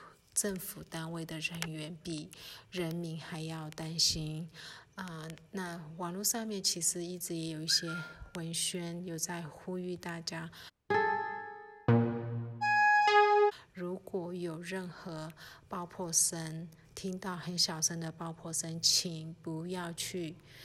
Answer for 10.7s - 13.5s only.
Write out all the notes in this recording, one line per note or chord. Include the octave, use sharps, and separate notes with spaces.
G#4 A4
A#2
G#5
G#4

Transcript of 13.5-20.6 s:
如果有任何爆破声，听到很小声的爆破声，请不要去，